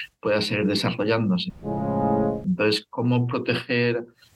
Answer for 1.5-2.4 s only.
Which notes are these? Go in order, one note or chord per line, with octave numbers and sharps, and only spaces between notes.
A2 C#3 F3 G#3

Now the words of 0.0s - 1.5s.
pueda seguir desarrollándose.